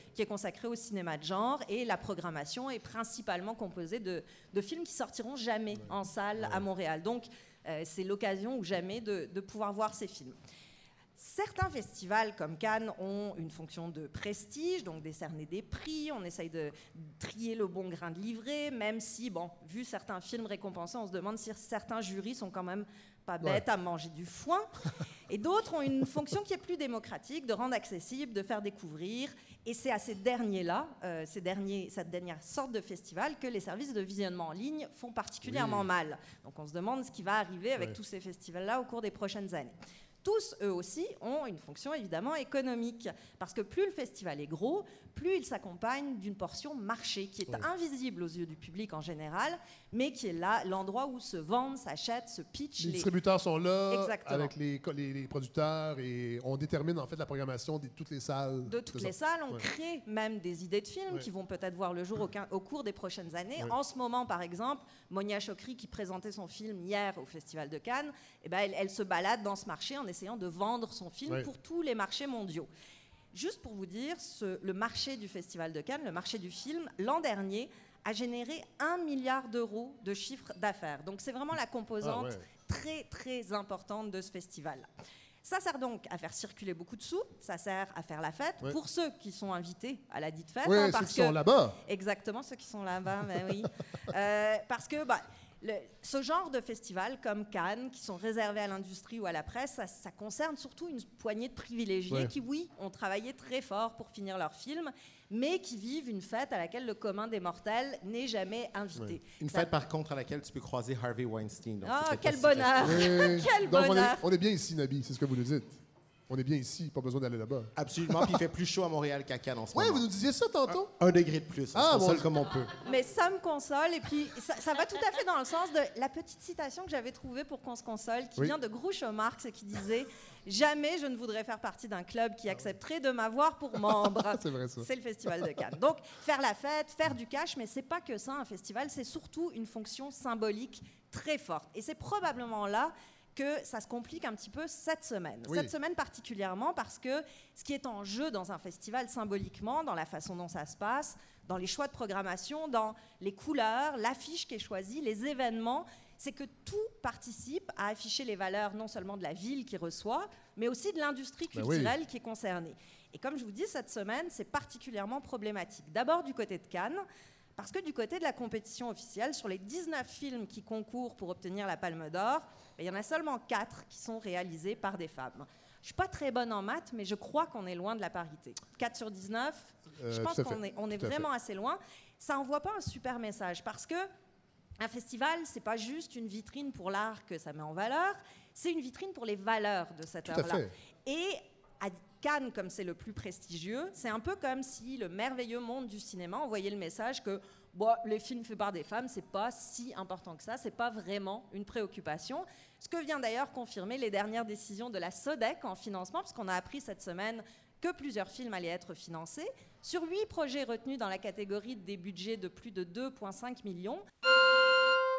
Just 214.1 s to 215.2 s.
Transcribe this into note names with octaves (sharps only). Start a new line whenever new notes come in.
C5 F6